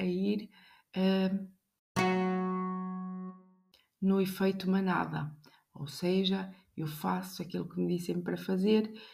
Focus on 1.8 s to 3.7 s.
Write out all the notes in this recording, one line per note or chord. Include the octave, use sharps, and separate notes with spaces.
F#3 F#4